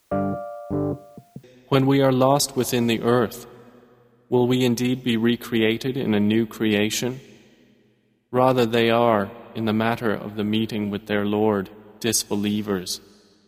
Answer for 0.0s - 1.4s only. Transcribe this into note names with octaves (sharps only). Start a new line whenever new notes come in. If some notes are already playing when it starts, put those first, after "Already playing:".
G2 D3 G3 D5 F5
G2 D3 G3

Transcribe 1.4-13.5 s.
When we are lost within the earth, will we indeed be recreated in a new creation? Rather, they are, in the matter of the meeting with their Lord, disbelievers.